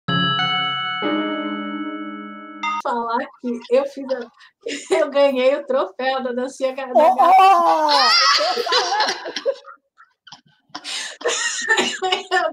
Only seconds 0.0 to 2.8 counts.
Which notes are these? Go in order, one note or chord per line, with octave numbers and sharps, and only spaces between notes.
C#3 F3 E6 G#6 F#7
F#5 F#6 C#7 F#7
G#3 D4 D#4
A#5 D#6 C7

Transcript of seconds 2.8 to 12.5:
falar que eu fiz a... eu ganhei o troféu da dancinha da garrafa. Oh! Eu